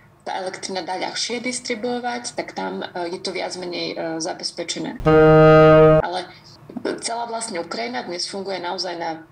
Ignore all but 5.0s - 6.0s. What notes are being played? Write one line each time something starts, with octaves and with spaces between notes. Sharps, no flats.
D#3